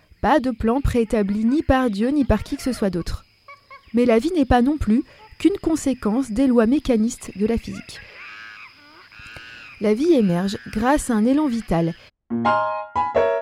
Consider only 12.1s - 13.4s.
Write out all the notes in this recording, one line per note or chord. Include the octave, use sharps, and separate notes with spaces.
A#2
D#5 G#5 A#5 C6 F6
G#5 B5
A#4 C#5 E5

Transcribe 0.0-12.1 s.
pas de plan préétabli ni par Dieu ni par qui que ce soit d'autre. Mais la vie n'est pas non plus qu'une conséquence des lois mécanistes de la physique. La vie émerge grâce à un élan vital